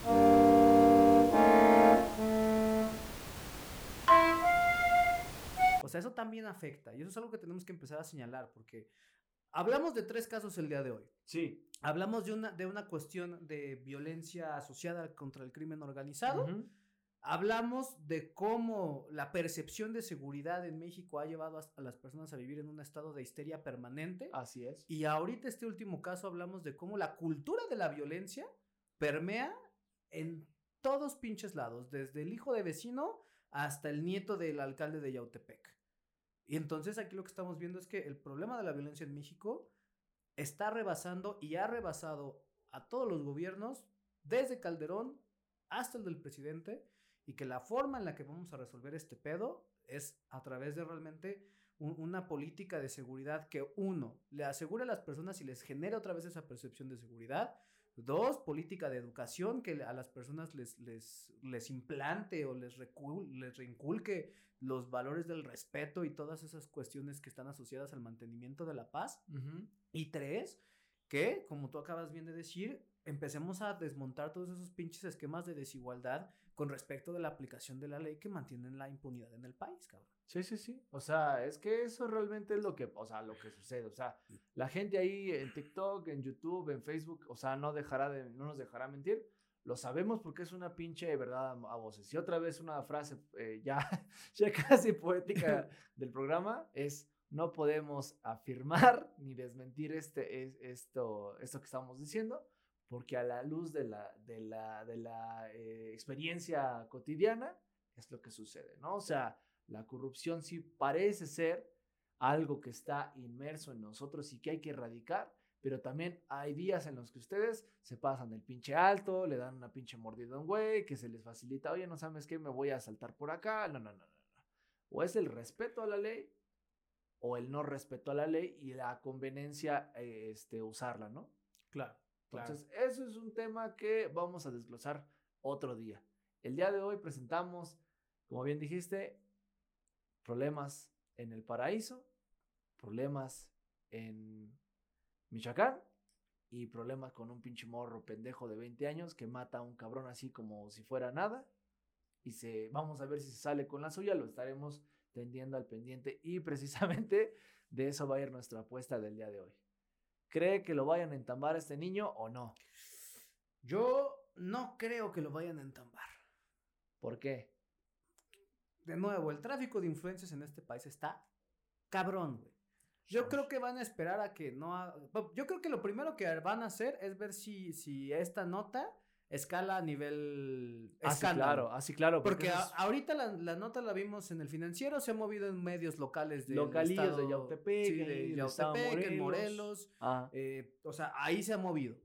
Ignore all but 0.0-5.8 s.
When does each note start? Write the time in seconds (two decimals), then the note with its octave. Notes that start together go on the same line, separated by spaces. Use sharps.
0.04 G2 A#3
1.31 A3 A#3 C#4 D#4 F4
2.16 A3
4.08 E4 C6
4.42 F5
5.57 F#5